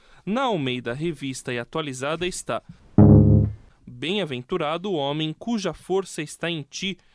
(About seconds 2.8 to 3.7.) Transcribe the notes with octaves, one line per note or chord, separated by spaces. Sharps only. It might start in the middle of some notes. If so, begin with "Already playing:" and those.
D2 G#2